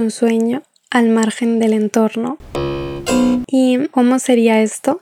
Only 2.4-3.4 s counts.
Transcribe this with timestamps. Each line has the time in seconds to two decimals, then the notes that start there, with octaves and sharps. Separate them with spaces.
2.55 C#2
3.07 B1 C5 F5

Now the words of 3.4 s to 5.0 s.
¿Y cómo sería esto?